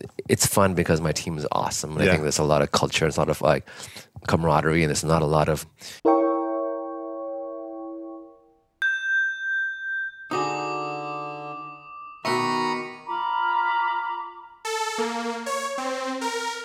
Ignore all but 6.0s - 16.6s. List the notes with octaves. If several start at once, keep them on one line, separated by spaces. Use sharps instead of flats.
E4 A#4 C#5 E5 G5 C#6
G6
D3 D#4 F#4 G#4 D6 D#6
B2 D#3 E5 A#5 B5 C#6 B6 C#7
F4 A#5 B5 D6
A4
A#3
C#5
C4
A#4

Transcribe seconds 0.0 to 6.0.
it's fun because my team is awesome. And Yeah. I think there's a lot of culture, there's a lot of like camaraderie, and there's not a lot of